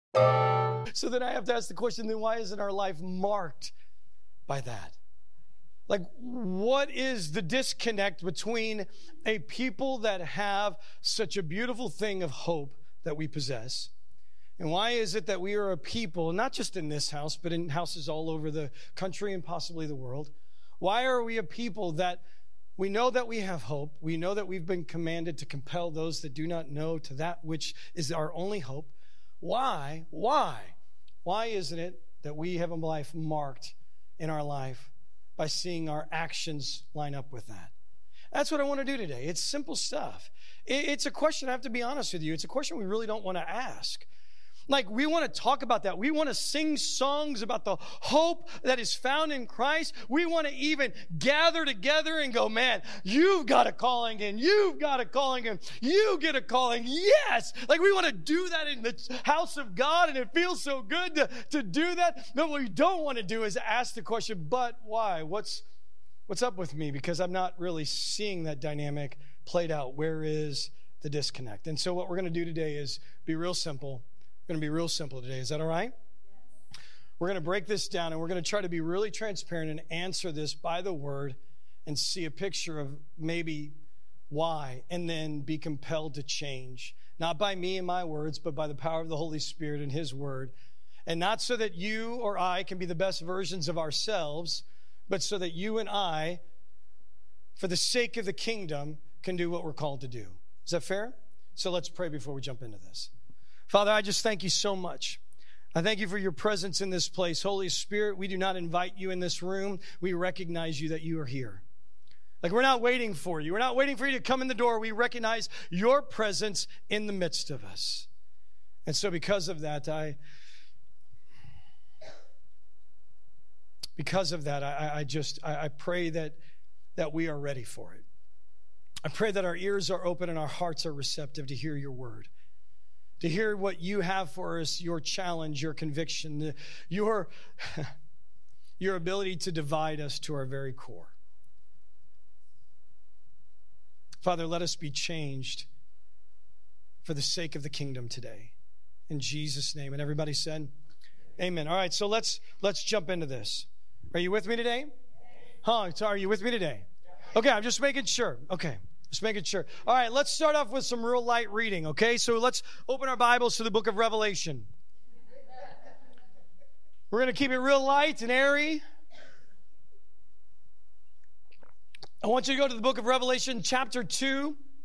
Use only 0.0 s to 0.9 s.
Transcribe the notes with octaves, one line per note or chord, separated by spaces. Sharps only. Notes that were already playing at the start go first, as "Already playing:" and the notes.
B2 G3 A4 C5 D#5 D6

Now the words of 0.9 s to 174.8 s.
So then I have to ask the question then why isn't our life marked by that? Like, what is the disconnect between a people that have such a beautiful thing of hope that we possess? And why is it that we are a people, not just in this house, but in houses all over the country and possibly the world? Why are we a people that we know that we have hope? We know that we've been commanded to compel those that do not know to that which is our only hope. Why? Why? Why isn't it that we have a life marked in our life by seeing our actions line up with that. That's what I want to do today. It's simple stuff. It's a question, I have to be honest with you, it's a question we really don't want to ask. Like, we want to talk about that. We want to sing songs about the hope that is found in Christ. We want to even gather together and go, man, you've got a calling and you've got a calling and you get a calling. Yes. Like, we want to do that in the house of God and it feels so good to, to do that. But what we don't want to do is ask the question, but why? What's, what's up with me? Because I'm not really seeing that dynamic played out. Where is the disconnect? And so what we're going to do today is be real simple going to be real simple today. Is that all right? Yes. We're going to break this down and we're going to try to be really transparent and answer this by the word and see a picture of maybe why and then be compelled to change. Not by me and my words, but by the power of the Holy Spirit and His word. And not so that you or I can be the best versions of ourselves, but so that you and I, for the sake of the kingdom, can do what we're called to do. Is that fair? So let's pray before we jump into this. Father, I just thank you so much. I thank you for your presence in this place. Holy Spirit, we do not invite you in this room. We recognize you that you are here. Like we're not waiting for you. We're not waiting for you to come in the door. We recognize your presence in the midst of us. And so because of that, I because of that, I, I just I, I pray that that we are ready for it. I pray that our ears are open and our hearts are receptive to hear your word, to hear what you have for us, your challenge, your conviction, your, your ability to divide us to our very core. Father, let us be changed for the sake of the kingdom today. In Jesus' name. And everybody said, Amen. All right, so let's let's jump into this. Are you with me today? Huh? Are you with me today? Okay, I'm just making sure. Okay. Just making sure. All right, let's start off with some real light reading, okay? So let's open our Bibles to the book of Revelation. We're going to keep it real light and airy. I want you to go to the book of Revelation, chapter 2,